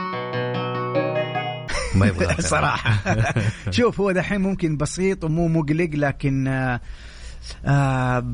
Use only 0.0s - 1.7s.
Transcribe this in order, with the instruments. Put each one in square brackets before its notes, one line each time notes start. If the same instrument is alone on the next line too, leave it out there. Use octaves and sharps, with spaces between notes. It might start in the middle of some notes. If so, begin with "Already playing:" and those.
Already playing: [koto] F#3 F#4
B2
B2
F#3
F#4
[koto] D#3 [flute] C#5
[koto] G#4 [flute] D#5
[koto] G#4 [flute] F#5